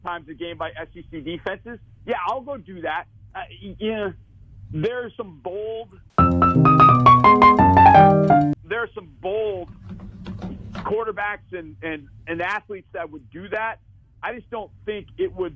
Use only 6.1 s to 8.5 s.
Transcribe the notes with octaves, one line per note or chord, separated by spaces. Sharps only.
F2 E6
E6
C3 D#3
D#6
D#6
B2 D6
C#6
G#3 B3 C6
C6
F#2 A5
A5
G#5
D#3 G3 G5
D3 F5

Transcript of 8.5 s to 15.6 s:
there's some bold quarterbacks and, and, and athletes that would do that. I just don't think it would